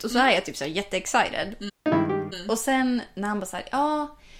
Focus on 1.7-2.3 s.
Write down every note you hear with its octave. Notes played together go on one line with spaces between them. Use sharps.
D#4
G2 D#3 G#3 E4
G4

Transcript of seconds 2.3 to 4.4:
Och sen när han bara såhär, ja